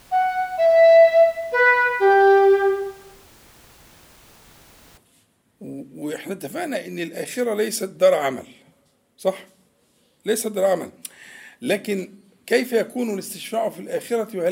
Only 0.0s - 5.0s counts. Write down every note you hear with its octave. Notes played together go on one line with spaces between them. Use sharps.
F#5
E5
B4
G4